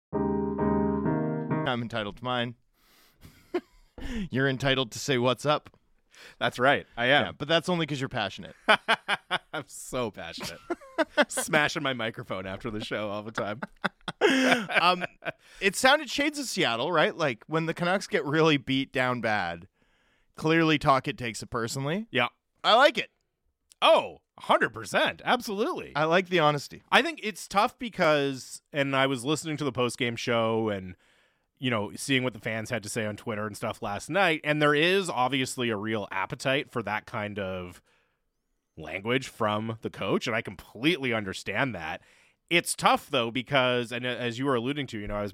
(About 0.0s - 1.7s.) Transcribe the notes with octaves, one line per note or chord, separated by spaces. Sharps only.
D#2 C#3 G#3 D#4 G4
D#2 C#3 G#3 D#4 G4
C3 D#3 A#3
C3 D#3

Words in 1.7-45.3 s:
I'm entitled to mine. You're entitled to say what's up. That's right. I am. Yeah, but that's only because you're passionate. I'm so passionate. Smashing my microphone after the show all the time. um, it sounded shades of Seattle, right? Like when the Canucks get really beat down bad, clearly Tocchet takes it personally. Yeah. I like it. Oh, 100%. Absolutely. I like the honesty. I think it's tough because, and I was listening to the post game show and, you know, seeing what the fans had to say on Twitter and stuff last night. And there is obviously a real appetite for that kind of language from the coach. And I completely understand that. It's tough though, because, and uh, as you were alluding to, you know, I was